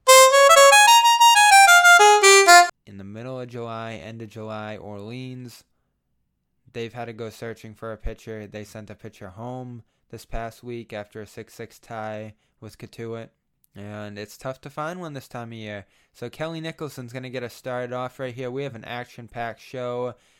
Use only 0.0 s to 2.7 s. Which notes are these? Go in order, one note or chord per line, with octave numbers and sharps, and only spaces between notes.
C5
C#5
E5
C#5
G#5
A#5
A#5
A#5
G#5
G5
F5
F5
G#4
G4
F4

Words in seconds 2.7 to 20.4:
in the middle of July, end of July, Orleans. They've had to go searching for a pitcher. They sent a pitcher home this past week after a 6 6 tie with Cotuit. And it's tough to find one this time of year. So Kelly Nicholson's going to get us started off right here. We have an action packed show.